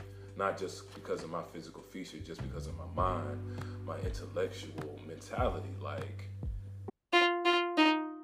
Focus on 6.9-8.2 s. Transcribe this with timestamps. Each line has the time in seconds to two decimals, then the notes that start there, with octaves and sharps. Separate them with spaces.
7.13 F4
7.45 F4
7.78 D#4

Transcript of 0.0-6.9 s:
Not just because of my physical features, just because of my mind, my intellectual mentality. Like,